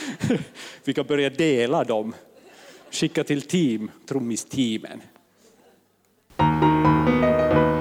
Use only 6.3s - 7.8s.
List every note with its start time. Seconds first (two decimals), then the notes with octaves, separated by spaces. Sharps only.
6.39 D#2 A#5
6.62 D#3 A#5
6.85 D#2 B5
7.07 B3
7.22 D#5
7.29 B3
7.39 D#5
7.51 D#2
7.56 B4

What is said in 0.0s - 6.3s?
vi kan börja dela dem. Skicka till team, trummisteamen.